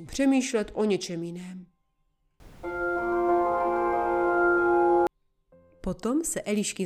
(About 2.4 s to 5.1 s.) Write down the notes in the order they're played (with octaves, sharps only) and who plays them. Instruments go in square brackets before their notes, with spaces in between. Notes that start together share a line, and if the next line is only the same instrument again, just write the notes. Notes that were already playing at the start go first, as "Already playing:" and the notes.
[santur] F3 F5
A#3 F4
C5
F3 F4
G#4
C5
A#3 F4 A#4
C5
F3 D#5
F5
A#3 F4 F5
A#5
F3 G#5
A#3 F4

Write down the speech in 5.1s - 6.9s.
Potom se Elišky